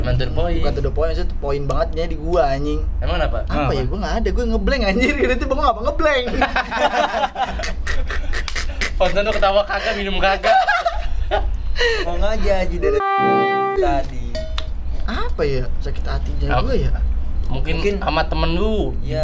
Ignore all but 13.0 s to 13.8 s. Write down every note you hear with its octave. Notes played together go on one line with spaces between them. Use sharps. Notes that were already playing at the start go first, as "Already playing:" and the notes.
Already playing: G4
C2 A#2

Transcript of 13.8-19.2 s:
tadi. Apa ya sakit hatinya gue ya? mungkin, Mungkin- sama temen lu Iya.